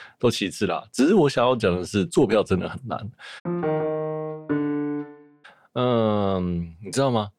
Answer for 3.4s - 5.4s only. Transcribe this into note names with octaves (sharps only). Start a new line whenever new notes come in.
F3
D#3
D#3
D3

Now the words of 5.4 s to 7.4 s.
嗯，你知道吗？